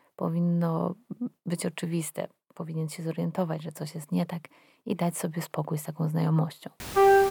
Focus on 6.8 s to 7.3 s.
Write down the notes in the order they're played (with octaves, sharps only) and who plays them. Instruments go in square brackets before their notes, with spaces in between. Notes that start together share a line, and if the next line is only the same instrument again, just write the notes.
[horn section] G4